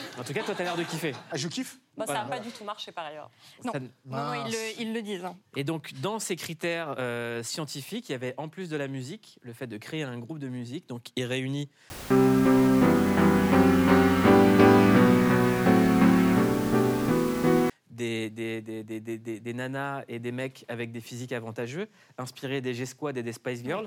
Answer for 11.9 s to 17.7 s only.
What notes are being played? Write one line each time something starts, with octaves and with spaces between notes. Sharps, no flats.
C3 G3 C4 G4
C3 G3 C4 G4
F#2 E3 G3 B3
F#2 E3 G3 B3
F#2 F#3 C4 G4
F#2 F#3 C4 G4
A2 G3 B3 D4 G4
A2 G3 B3 D4 G4
B2 F#3 B3 F#4
B2 F#3 B3 F#4
A2 F#3 A3 C4 F#4
A2 F#3 A3 C4 F#4
B2 A3 D4 G4
B2 A3 D4 G4
E3 B3 F#4
E3 B3 F#4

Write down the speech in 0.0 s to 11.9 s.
En tout cas, toi, t'as l'air de kiffer. Ah, je kiffe. Bah, ça Voilà. n'a pas du tout marché par ailleurs. Non, Ça- non, non, ils, le, ils le disent. hein. Et donc, dans ces critères euh, scientifiques, il y avait en plus de la musique, le fait de créer un groupe de musique. Donc, il réunit